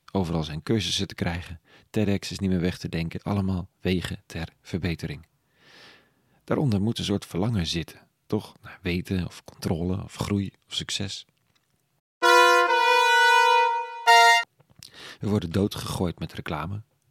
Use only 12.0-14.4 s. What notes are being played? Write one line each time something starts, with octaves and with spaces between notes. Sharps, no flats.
F4 B4
A#4 B4
A#4 F5 A#5